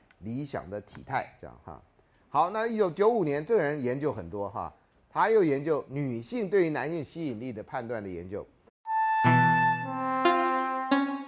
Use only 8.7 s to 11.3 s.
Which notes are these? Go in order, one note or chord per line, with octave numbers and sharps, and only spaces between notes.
A5
B2 E3
C4
F4
C#4